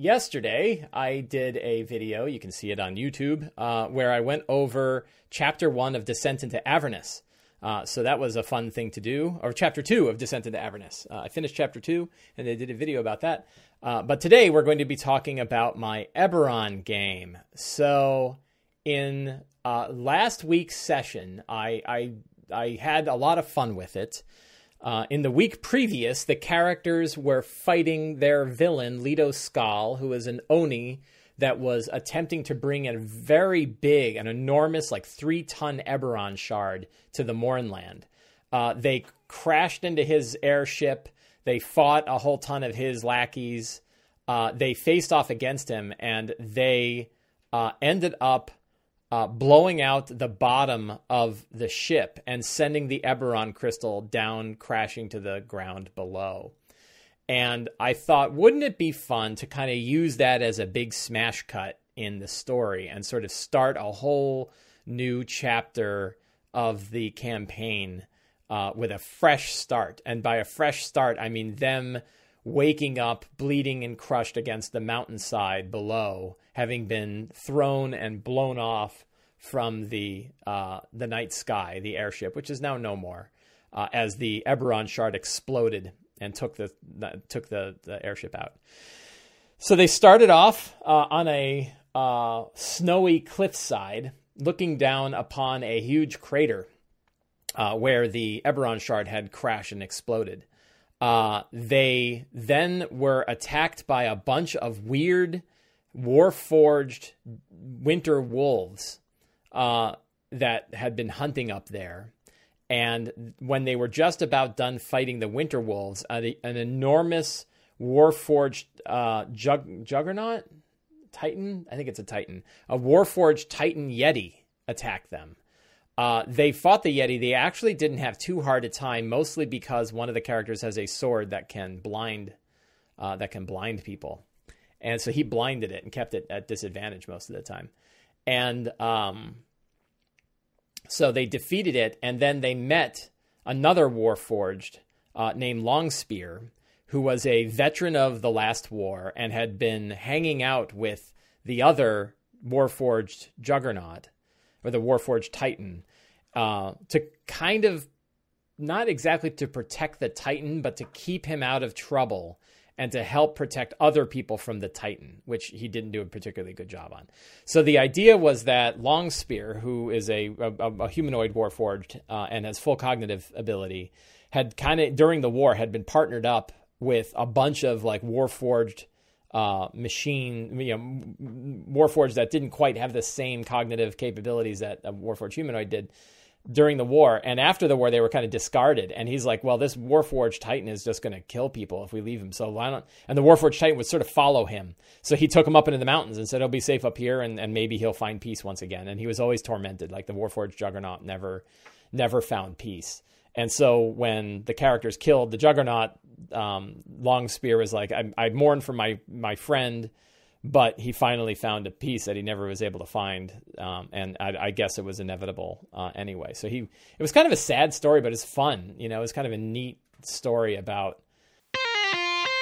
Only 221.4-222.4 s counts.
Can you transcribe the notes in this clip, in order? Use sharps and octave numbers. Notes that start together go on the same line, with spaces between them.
C5
A#4
G#4
G4
F4
C5